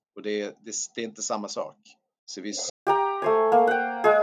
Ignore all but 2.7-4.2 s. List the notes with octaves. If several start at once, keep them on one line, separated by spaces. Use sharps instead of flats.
G4 G5 A#5
A3 C5 G#5
A#3
F#5 G5
G#3 G#4